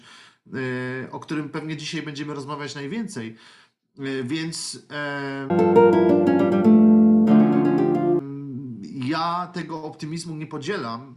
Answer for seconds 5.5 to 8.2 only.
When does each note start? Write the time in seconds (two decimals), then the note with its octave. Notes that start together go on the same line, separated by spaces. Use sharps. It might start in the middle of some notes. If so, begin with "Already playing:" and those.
Already playing: G2 F3
5.59 A4
5.76 A#4
5.93 E4
6.09 D4
6.27 C#4
6.39 G3
6.52 G3
6.64 A3
7.27 D2 D3 F3 A3
7.40 C#4
7.52 C#4
7.65 C#4
7.78 G4
7.95 F4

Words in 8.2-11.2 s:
ja tego optymizmu nie podzielam.